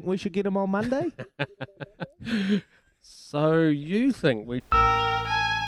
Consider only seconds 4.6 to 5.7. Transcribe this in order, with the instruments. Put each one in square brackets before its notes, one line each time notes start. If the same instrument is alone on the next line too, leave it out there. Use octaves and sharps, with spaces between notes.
[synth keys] A1 [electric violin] A#4 [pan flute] G5 [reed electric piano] E6
[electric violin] G#5 [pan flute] A5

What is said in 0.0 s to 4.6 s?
we should get him on Monday? So you think we